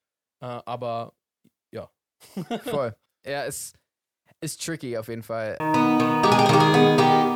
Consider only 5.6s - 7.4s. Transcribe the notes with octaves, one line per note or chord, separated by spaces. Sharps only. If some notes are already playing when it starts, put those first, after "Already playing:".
Already playing: D#3 D#4
B3
D#3
G#3 G4
G#4
G4
G#4
D#3 G4
G#4
B3
D#3 G4